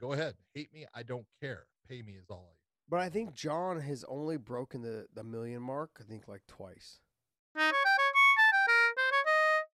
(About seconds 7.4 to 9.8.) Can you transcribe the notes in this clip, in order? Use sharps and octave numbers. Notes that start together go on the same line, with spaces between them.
D#4
C#5
G5
C#5
C#6
A5
G5
A#4
C5
C#5
D#5